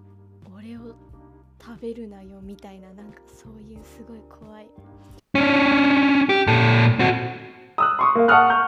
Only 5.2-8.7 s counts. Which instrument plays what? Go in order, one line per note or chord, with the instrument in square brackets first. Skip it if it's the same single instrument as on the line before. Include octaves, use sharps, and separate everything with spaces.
[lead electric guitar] C#4 D4
G4
A#2 A4
C4 F#4
[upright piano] D#6 E6 F#6
C6 C#6 D#6
A#3 F5
F#5 A5 C#6 D#6 F6 F#6
C#6 F6 G6